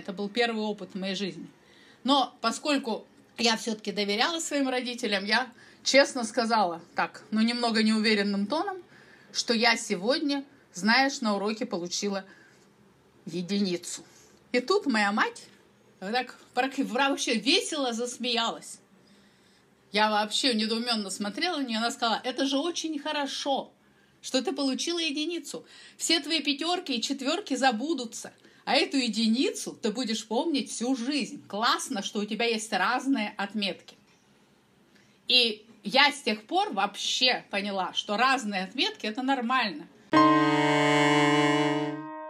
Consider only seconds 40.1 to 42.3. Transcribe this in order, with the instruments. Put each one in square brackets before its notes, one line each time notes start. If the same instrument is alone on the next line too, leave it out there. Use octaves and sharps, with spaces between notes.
[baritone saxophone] D3 [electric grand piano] D#4 C6